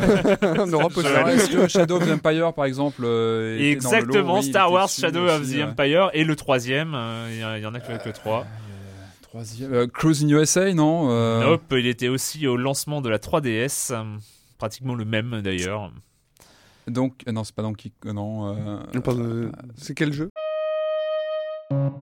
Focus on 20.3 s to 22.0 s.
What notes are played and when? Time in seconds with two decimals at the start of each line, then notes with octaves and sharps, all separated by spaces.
20.37 D#5
21.71 C#3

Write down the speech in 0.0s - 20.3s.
en Europe est-ce que Shadow of the Empire par exemple euh, lot Exactement, Oui, Star Wars Shadow of the ouais. Empire et le troisième, euh, il y il y, en a que, que trois. Troisième euh, Cruising USA non euh, Nope, il était aussi au lancement de la 3DS, euh, pratiquement le même d'ailleurs. donc euh, non c'est pas Donkey euh, non euh, de- C'est quel jeu?